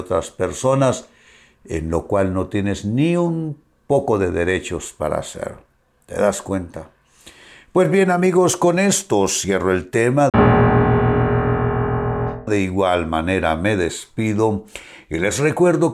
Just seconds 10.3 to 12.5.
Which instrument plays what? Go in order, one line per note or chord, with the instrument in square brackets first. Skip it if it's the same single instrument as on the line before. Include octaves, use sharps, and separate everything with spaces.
[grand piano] E1 A#1